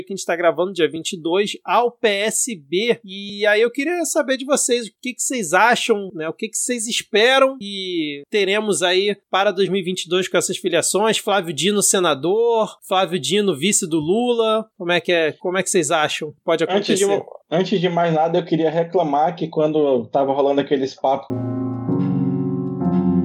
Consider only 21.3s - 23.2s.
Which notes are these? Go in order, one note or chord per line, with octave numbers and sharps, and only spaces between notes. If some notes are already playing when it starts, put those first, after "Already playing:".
Already playing: A#2 G#3 C4 F#4
C#3 F#3 C4 F#4 A#4
F#2 F3 C4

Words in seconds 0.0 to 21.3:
que a gente está gravando, dia 22, ao PSB. E aí eu queria saber de vocês o que, que vocês acham, né, o que, que vocês esperam e teremos aí para 2022 com essas filiações. Flávio Dino senador, Flávio Dino vice do Lula. Como é que é? Como é que vocês acham? Pode acontecer? Antes de, antes de mais nada, eu queria reclamar que quando tava rolando aqueles papos